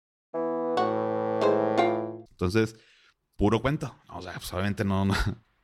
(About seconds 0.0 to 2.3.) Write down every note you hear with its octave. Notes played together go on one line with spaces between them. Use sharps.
E3 B3
A2 F#4
D#3 G#3 C5
F4 F5 G5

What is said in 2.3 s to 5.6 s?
Entonces, puro cuento. O sea, pues obviamente no, no